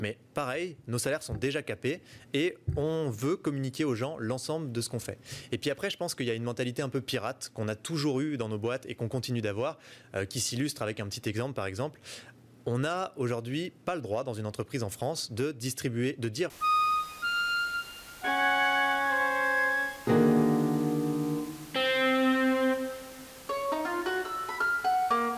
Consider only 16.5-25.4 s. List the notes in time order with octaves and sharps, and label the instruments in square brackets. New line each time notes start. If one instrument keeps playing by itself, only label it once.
[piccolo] D#6
F6
[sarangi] C#4 [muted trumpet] F#5 [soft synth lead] G#6
[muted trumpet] C5
[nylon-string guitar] D3 D#3 A#3 F#4 G#4
[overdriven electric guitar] C4
[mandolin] C#5
D#4
F4
F#4
E6
B5
F6
F#5
A#3